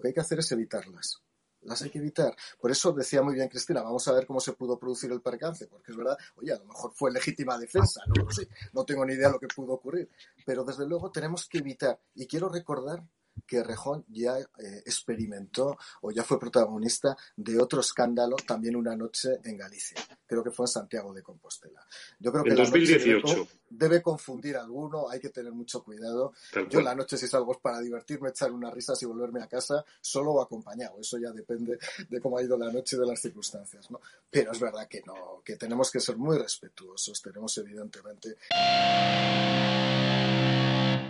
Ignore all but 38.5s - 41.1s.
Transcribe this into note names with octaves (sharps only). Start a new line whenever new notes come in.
C2 F5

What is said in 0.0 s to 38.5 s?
que hay que hacer es evitarlas. Las hay que evitar. Por eso decía muy bien Cristina, vamos a ver cómo se pudo producir el percance, porque es verdad, oye, a lo mejor fue legítima defensa, no lo sé, no tengo ni idea de lo que pudo ocurrir. Pero desde luego tenemos que evitar. Y quiero recordar que Rejón ya eh, experimentó o ya fue protagonista de otro escándalo también una noche en Galicia. Creo que fue en Santiago de Compostela. Yo creo que en 2018. Debe, confundir a alguno, hay que tener mucho cuidado. Yo la noche si salgo es para divertirme, echar unas risas y volverme a casa solo o acompañado. Eso ya depende de cómo ha ido la noche y de las circunstancias. ¿no? Pero es verdad que no, que tenemos que ser muy respetuosos. Tenemos evidentemente